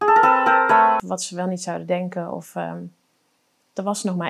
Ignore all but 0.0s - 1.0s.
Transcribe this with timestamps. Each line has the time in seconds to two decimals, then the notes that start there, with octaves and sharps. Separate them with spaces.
0.01 G#4
0.08 A4
0.16 A#4
0.23 C4 A4 B4
0.46 C4 A#4 C5
0.69 A3 B4 C#5